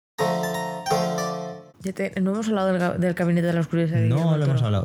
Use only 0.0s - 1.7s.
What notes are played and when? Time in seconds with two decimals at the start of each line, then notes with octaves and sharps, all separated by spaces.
0.19 D3 F3 A3 A#5
0.43 A5
0.54 A#5
0.86 G5
0.91 D3 F3 A3 F5
1.18 D5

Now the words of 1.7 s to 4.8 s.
Ya te- no hemos hablado del, ga- del gabinete de las curiosidades. de No Guillermo lo hemos hablado.